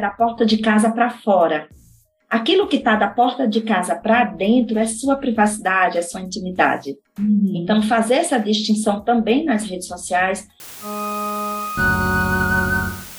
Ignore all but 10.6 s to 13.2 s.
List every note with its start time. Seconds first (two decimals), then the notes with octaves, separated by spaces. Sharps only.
10.82 G#3 D#6
11.77 F#1 D2 F#3 F#6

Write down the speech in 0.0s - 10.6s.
da porta de casa para fora. Aquilo que está da porta de casa para dentro é sua privacidade, é sua intimidade. Uhum. Então, fazer essa distinção também nas redes sociais,